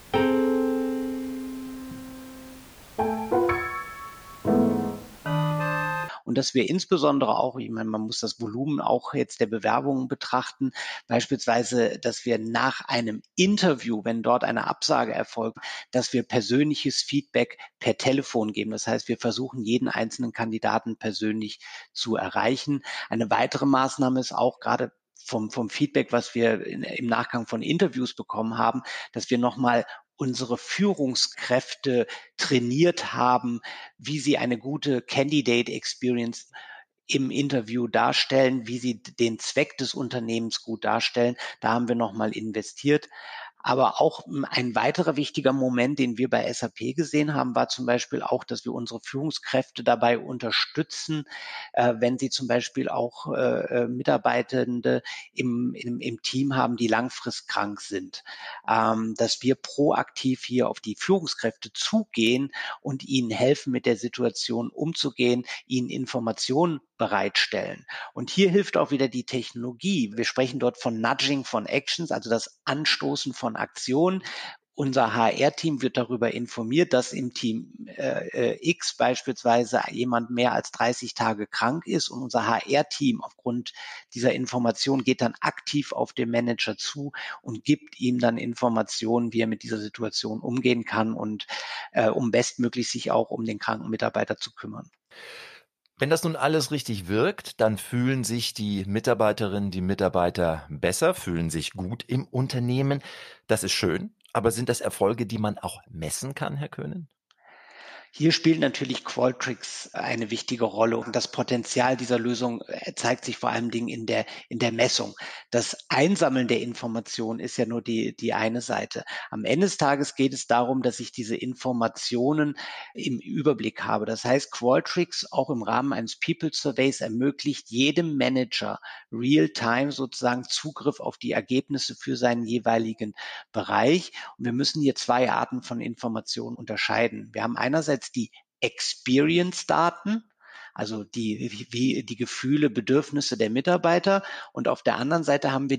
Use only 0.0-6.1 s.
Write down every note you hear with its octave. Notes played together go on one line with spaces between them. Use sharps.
C4 G#4 A4 G5 A#5
A3 A4 G5 G#5
F4 B4 F#5
C#6 E6 G#6 A6 C#7
G#2 E3 A3 B3
D#3 D4 B5 D#6
C5 A5 D#6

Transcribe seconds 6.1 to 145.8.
Und dass wir insbesondere auch, ich meine, man muss das Volumen auch jetzt der Bewerbungen betrachten, beispielsweise, dass wir nach einem Interview, wenn dort eine Absage erfolgt, dass wir persönliches Feedback per Telefon geben. Das heißt, wir versuchen jeden einzelnen Kandidaten persönlich persönlich zu erreichen. Eine weitere Maßnahme ist auch gerade vom, vom Feedback, was wir in, im Nachgang von Interviews bekommen haben, dass wir nochmal unsere Führungskräfte trainiert haben, wie sie eine gute Candidate Experience im Interview darstellen, wie sie den Zweck des Unternehmens gut darstellen. Da haben wir nochmal investiert. Aber auch ein weiterer wichtiger Moment, den wir bei SAP gesehen haben, war zum Beispiel auch, dass wir unsere Führungskräfte dabei unterstützen, äh, wenn sie zum Beispiel auch äh, äh Mitarbeitende im, im, im Team haben, die langfristkrank sind, ähm, dass wir proaktiv hier auf die Führungskräfte zugehen und ihnen helfen, mit der Situation umzugehen, ihnen Informationen bereitstellen. Und hier hilft auch wieder die Technologie. Wir sprechen dort von Nudging von Actions, also das Anstoßen von Aktionen. Unser HR-Team wird darüber informiert, dass im Team äh, äh X beispielsweise jemand mehr als 30 Tage krank ist und unser HR-Team aufgrund dieser Information geht dann aktiv auf den Manager zu und gibt ihm dann Informationen, wie er mit dieser Situation umgehen kann und äh, um bestmöglich sich auch um den kranken Mitarbeiter zu kümmern. Wenn das nun alles richtig wirkt, dann fühlen sich die Mitarbeiterinnen, die Mitarbeiter besser, fühlen sich gut im Unternehmen. Das ist schön. Aber sind das Erfolge, die man auch messen kann, Herr Köhnen? Hier spielt natürlich Qualtrics eine wichtige Rolle und das Potenzial dieser Lösung äh, zeigt sich vor allen Dingen in der, in der Messung. Das Einsammeln der Informationen ist ja nur die, die eine Seite. Am Ende des Tages geht es darum, dass ich diese Informationen im Überblick habe. Das heißt, Qualtrics auch im Rahmen eines People Surveys ermöglicht jedem Manager real-time sozusagen Zugriff auf die Ergebnisse für seinen jeweiligen Bereich. Und wir müssen hier zwei Arten von Informationen unterscheiden. Wir haben einerseits einerseits die Experience-Daten, also die, wie, die Gefühle, Bedürfnisse der Mitarbeiter und auf der anderen Seite haben wir